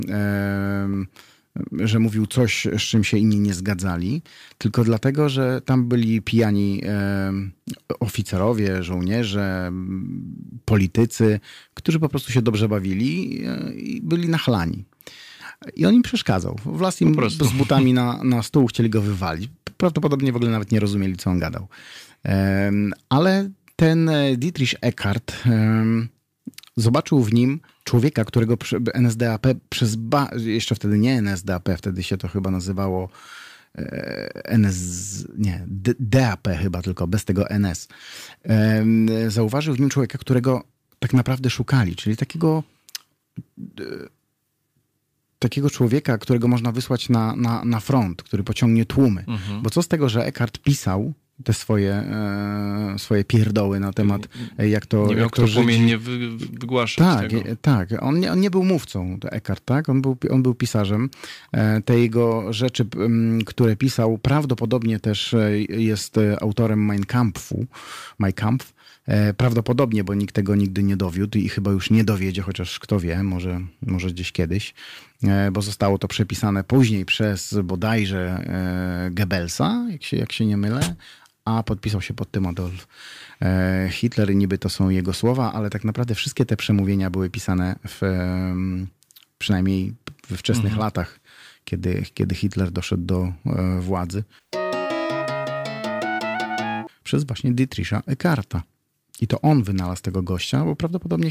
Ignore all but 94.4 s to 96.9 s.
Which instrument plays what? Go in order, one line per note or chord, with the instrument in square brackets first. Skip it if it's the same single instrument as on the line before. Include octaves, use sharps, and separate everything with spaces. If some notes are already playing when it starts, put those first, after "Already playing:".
[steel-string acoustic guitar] F#3 [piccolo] D#5
[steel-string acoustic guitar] C#4
E4
C#3
C#3
C#3
[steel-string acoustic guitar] A3 [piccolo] E5
[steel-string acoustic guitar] A2 [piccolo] D#5
[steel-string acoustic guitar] A2 [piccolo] F#5
[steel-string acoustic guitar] A2 [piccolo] E5
[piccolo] F#5
[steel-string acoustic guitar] A2
[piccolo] F#5
[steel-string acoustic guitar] A2 [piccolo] G#5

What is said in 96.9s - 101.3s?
przez właśnie Dietricha Eckarta. I to on wynalazł tego gościa, bo prawdopodobnie